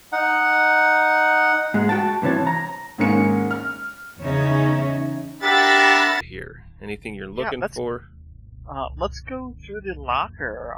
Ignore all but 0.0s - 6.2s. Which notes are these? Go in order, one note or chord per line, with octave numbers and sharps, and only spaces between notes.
D#4 F#5
G#2 G#3
F#4 G5 A5
G2 C3 E3 C#5 A5
A#5
G#2 D#3 G#3 A#3 C#4 C#7
F6
E2 C#3 C#4 D#4 C#5 E5
D4 G4 A#4 E5 F#5 B5 A6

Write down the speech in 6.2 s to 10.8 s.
here? Anything you're looking let's- for? Uh, let's go through the locker.